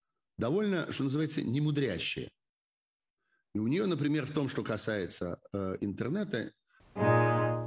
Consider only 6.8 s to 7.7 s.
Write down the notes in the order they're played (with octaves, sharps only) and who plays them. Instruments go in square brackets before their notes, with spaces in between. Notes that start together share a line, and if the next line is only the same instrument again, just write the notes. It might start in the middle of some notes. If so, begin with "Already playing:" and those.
[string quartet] A#2 G#3 D#4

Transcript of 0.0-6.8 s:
довольно, что называется, немудрящая. И у нее, например, в том, что касается интернета,